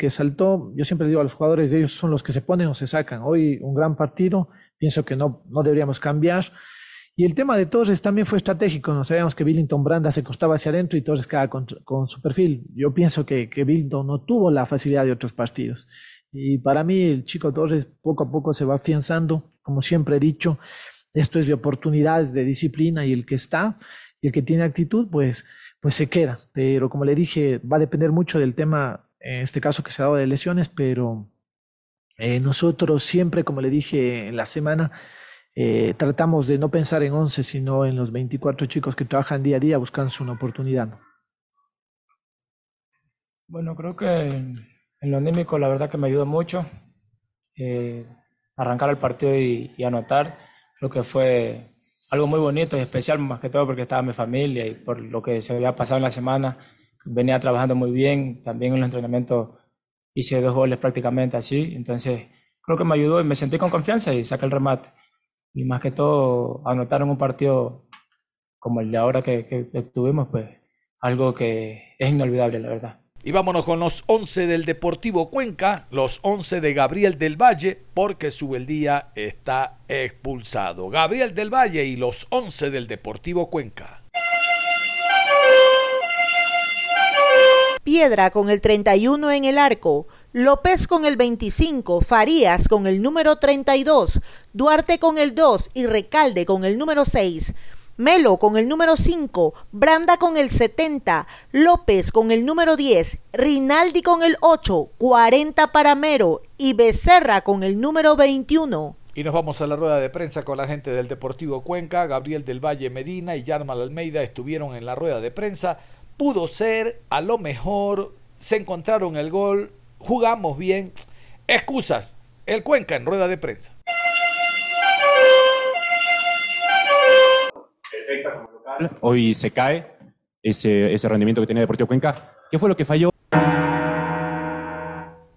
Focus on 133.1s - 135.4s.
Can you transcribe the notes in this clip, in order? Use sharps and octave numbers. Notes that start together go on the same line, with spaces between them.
E2 D3 D#3